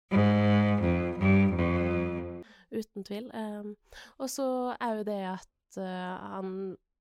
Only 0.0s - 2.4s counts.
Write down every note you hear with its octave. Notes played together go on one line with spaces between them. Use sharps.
G#2
F2
G2
F2